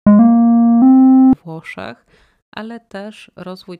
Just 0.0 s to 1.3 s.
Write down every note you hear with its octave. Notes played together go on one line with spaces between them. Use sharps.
G#3
A#3
C4